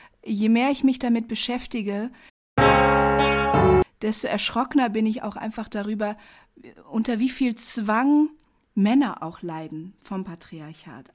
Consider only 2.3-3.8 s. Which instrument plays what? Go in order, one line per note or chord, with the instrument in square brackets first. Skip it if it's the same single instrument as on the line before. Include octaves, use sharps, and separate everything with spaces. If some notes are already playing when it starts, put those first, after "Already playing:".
[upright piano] C#2 G#3 [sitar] C4 C#4
[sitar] C#4
[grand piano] D2 F#3 [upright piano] G2 [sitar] A4